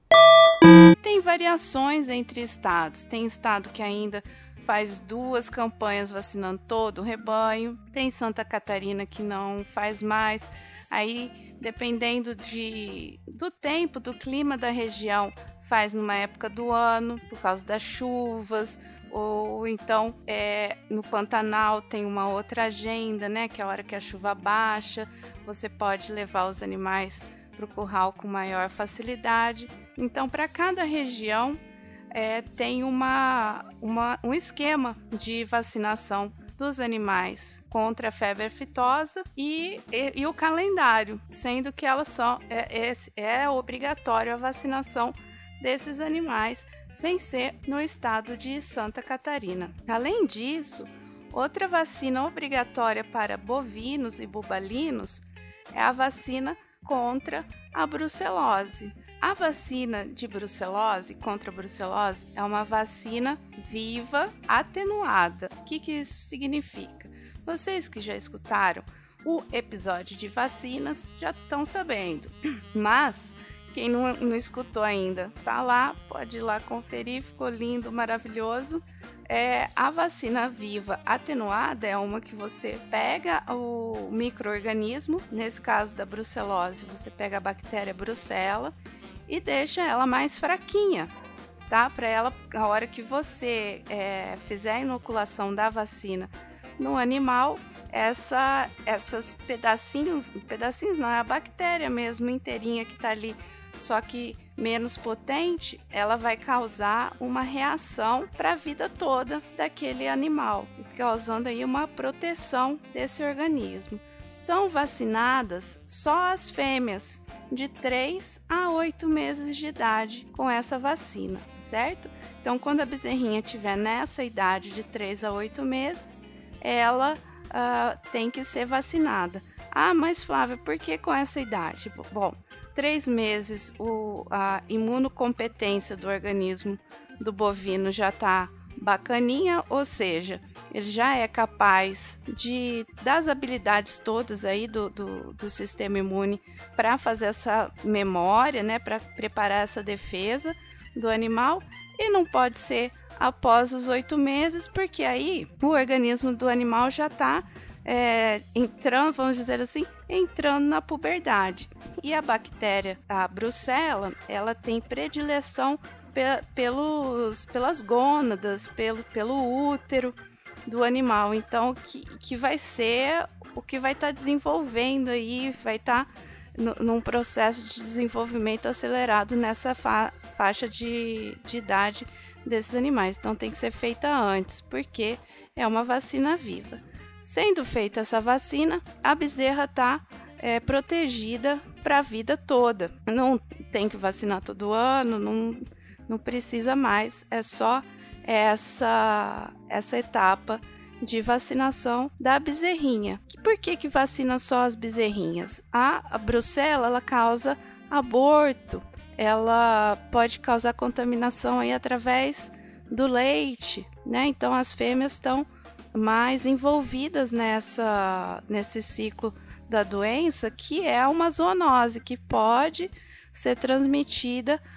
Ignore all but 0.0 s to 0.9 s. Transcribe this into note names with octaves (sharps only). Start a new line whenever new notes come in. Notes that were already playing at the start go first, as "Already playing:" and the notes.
E5 D6
F3 E4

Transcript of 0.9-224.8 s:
tem variações entre estados. Tem estado que ainda faz duas campanhas vacinando todo o rebanho. Tem Santa Catarina que não faz mais. Aí, dependendo de, do tempo, do clima da região, faz numa época do ano, por causa das chuvas, ou então é, no Pantanal tem uma outra agenda, né? Que é a hora que a chuva baixa, você pode levar os animais para o curral com maior facilidade. Então, para cada região é, tem uma, uma, um esquema de vacinação dos animais contra a febre aftosa e, e, e, o calendário, sendo que elas são é, é, é obrigatório a vacinação desses animais sem ser no estado de Santa Catarina. Além disso, outra vacina obrigatória para bovinos e bubalinos é a vacina contra a brucelose. A vacina de brucelose contra a brucelose é uma vacina viva atenuada. O que, que isso significa? Vocês que já escutaram o episódio de vacinas já estão sabendo, mas quem não, não escutou ainda, tá lá, pode ir lá conferir, ficou lindo, maravilhoso. É, a vacina viva atenuada é uma que você pega o microorganismo, nesse caso da brucelose, você pega a bactéria brucela e deixa ela mais fraquinha, tá? Para ela, a hora que você é, fizer a inoculação da vacina no animal, essa, essas pedacinhos, pedacinhos não, é a bactéria mesmo inteirinha que está ali, só que menos potente, ela vai causar uma reação para a vida toda daquele animal, causando aí uma proteção desse organismo. São vacinadas só as fêmeas de 3 a 8 meses de idade com essa vacina, certo? Então, quando a bezerrinha tiver nessa idade de 3 a 8 meses, ela uh, tem que ser vacinada. Ah, mas Flávia, por que com essa idade? Bom, três meses o, a imunocompetência do organismo do bovino já está bacaninha, ou seja, ele já é capaz de das habilidades todas aí do, do, do sistema imune para fazer essa memória, né, para preparar essa defesa do animal e não pode ser após os oito meses, porque aí o organismo do animal já está é, entrando, vamos dizer assim, entrando na puberdade. E a bactéria, a brucela, ela tem predileção pe pelos, pelas gônadas, pelo, pelo útero do animal. Então, que, que vai ser o que vai estar tá desenvolvendo aí, vai estar tá num processo de desenvolvimento acelerado nessa fa faixa de, de idade desses animais. Então, tem que ser feita antes, porque é uma vacina viva. Sendo feita essa vacina, a bezerra está é, protegida para a vida toda. Não tem que vacinar todo ano, não, não precisa mais, é só essa essa etapa de vacinação da bezerrinha. Por que, que vacina só as bezerrinhas? A, a ela causa aborto, ela pode causar contaminação aí através do leite, né? Então as fêmeas estão mais envolvidas nessa nesse ciclo da doença, que é uma zoonose que pode ser transmitida